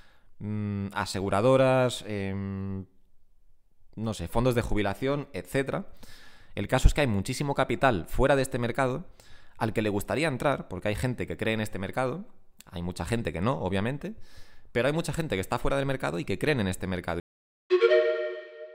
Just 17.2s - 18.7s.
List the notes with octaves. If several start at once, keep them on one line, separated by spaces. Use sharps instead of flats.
F#4
A#4
D#5